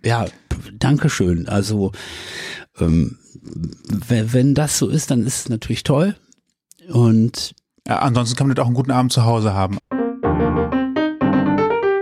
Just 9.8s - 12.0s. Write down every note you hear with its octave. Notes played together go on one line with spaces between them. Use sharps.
C4
A#3
F1 D#2 D3 F3 A#3
A#3
A#3
C4
D#4
G1 G2 D#3 C4
C4
D4
A4
A#4
G4